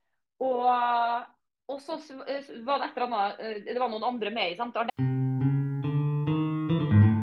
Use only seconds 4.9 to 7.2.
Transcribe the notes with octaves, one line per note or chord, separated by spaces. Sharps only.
C3
C#3
D3
D#3
E3
D3
G#2
A2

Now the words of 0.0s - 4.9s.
og, og så var det et eller annet eh, Det var noen andre med i samtalen.